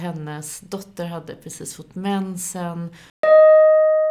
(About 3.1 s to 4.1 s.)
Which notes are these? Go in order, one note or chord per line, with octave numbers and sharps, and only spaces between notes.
D#5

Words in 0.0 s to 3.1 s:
hennes dotter hade precis fått mensen.